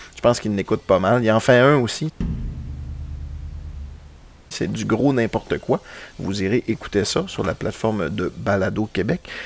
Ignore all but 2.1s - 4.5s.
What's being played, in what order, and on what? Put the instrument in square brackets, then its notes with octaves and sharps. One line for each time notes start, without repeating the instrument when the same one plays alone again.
[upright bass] E1 D2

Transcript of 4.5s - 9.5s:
C'est du gros n'importe quoi. Vous irez écouter ça sur la plateforme de Balado Québec.